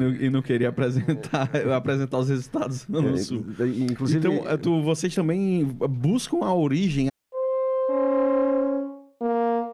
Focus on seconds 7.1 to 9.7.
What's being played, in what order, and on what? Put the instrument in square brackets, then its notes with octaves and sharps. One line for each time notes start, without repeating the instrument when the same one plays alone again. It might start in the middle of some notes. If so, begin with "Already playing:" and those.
[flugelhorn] C5
[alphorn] C#4
A#3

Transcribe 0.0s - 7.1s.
não- e não queria apresentar, apresentar os resultados no é, sul. inclusive então, é, tu- vocês também buscam a origem,